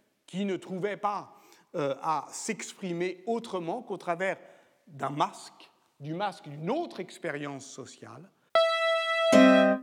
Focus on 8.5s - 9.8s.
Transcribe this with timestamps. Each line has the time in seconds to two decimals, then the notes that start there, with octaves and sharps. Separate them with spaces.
8.55 E5
9.32 G3 C4 D#5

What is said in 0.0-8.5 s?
qui ne trouvaient pas euh, à s'exprimer autrement qu'au travers d'un masque, du masque d'une autre expérience sociale,